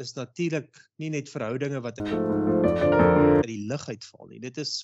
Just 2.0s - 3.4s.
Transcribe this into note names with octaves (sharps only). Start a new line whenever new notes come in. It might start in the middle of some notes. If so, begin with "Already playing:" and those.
Already playing: G#2 D#5
F3 A3
G#2
F3 A3
F2 D5
D3 F3 D5
A#4
F2 A4
D3 F3